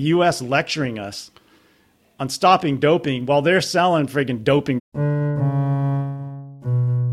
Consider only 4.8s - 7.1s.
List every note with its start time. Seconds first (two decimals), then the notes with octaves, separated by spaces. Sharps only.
4.96 D3
5.37 C#3
6.63 B2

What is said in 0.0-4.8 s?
U.S. lecturing us on stopping doping while they're selling friggin' doping